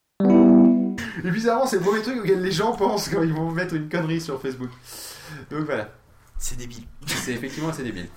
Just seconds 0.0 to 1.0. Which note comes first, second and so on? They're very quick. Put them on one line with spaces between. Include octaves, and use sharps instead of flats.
G3 B3 E4